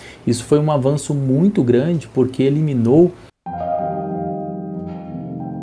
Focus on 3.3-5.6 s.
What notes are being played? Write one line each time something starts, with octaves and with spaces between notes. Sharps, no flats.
F2 G5
F5
D#5
F5
D#3 G3 G5
G5
F2 F5
D#3 G3
F2
C3 D#3 A3 C4
G5